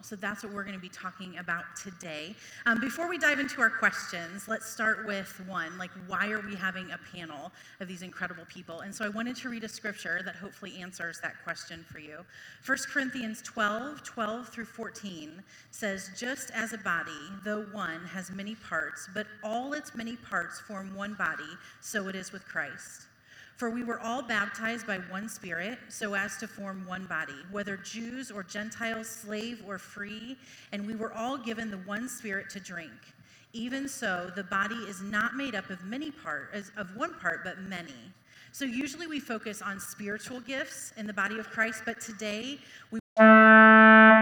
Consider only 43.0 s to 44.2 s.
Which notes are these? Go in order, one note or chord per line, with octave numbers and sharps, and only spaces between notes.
A3